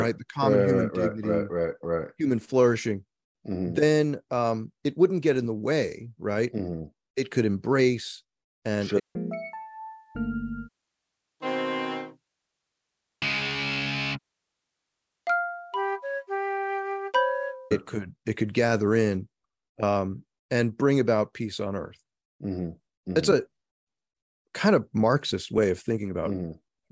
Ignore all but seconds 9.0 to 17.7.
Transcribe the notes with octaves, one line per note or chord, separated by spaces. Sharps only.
F3 G#3 A#3
E5 C#7
A5
G1 D3 A3 A#3 F6
B2 D#3 C4
C#3 G#3
F5 F6
G4 B5
C#5
G4
C5 C#5 B5 G6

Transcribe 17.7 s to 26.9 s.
it could it could gather in um, and bring about peace on earth. hmm It's a kind of Marxist way of thinking about Mhm.